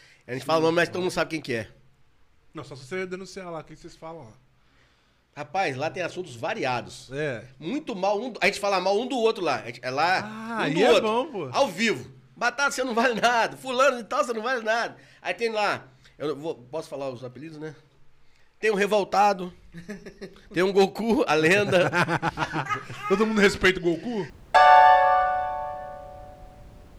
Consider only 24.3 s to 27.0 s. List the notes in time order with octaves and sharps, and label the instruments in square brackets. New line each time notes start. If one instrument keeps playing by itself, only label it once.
[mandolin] C#5 D5 F#5 A5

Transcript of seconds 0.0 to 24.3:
a gente fala o nome, mas todo mundo sabe quem que é. Não, só se você denunciar lá, o que vocês falam lá? Rapaz, lá tem assuntos variados. É. Muito mal, um, a gente fala mal um do outro lá. Gente, é lá, Ah, um do é outro. bom, pô. Ao vivo. Batata, você não vale nada. Fulano e tal, você não vale nada. Aí tem lá, eu não vou, posso falar os apelidos, né? Tem um Revoltado, tem um Goku, a lenda. Todo mundo respeita o Goku?